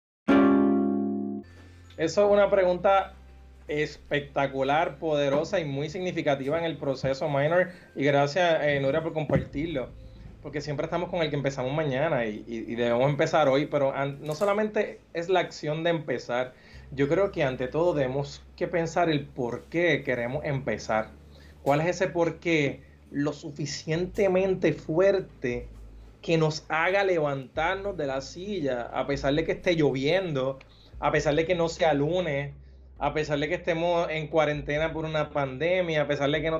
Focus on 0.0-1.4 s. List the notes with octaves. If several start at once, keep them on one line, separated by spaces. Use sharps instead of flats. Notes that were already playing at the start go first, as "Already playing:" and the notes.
G#2 C#4 F4 G4 C5 D5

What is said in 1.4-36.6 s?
Eso es una pregunta espectacular, poderosa y muy significativa en el proceso minor. Y gracias, eh, Nuria, por compartirlo. Porque siempre estamos con el que empezamos mañana y, debemos empezar hoy, pero no solamente es la acción de empezar, yo creo que ante todo debemos que pensar el por qué queremos empezar. ¿Cuál es ese por qué lo suficientemente fuerte que nos haga levantarnos de la silla a pesar de que esté lloviendo, a pesar de que no sea lunes, a pesar de que estemos en cuarentena por una pandemia, a pesar de que no